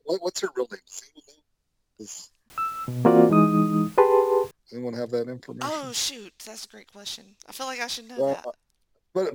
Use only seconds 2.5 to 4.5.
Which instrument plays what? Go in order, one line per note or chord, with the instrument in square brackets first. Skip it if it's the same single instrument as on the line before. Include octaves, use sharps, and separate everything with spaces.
[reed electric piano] E6
B2
E3 A#3 C4 F4 F#4 D5
E3 G#3 D#4 D#6
G4 G#4 B4 A5 C6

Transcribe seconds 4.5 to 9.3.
anyone, know? Does anyone have that information? Oh shoot, that's a great question. I feel like I should know Well, that. But